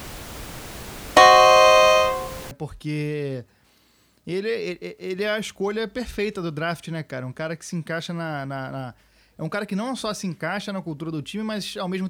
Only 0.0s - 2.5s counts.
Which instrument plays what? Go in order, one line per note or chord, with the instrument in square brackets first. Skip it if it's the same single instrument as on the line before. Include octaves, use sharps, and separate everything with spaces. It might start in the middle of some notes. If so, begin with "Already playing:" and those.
[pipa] F#4 [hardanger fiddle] C5 [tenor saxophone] D#5